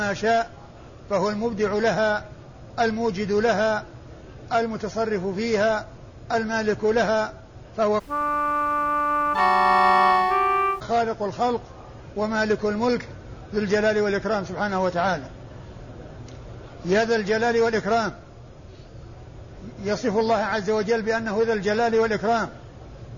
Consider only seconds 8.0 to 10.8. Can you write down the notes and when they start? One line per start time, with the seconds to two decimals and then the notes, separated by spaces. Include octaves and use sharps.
8.10 D4
9.35 G3 F#4 A5
10.30 G4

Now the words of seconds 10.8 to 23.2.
خالق الخلق ومالك الملك ذو الجلال والإكرام سبحانه وتعالى. يا ذا الجلال والإكرام. يصف الله عز وجل بأنه ذا الجلال والإكرام.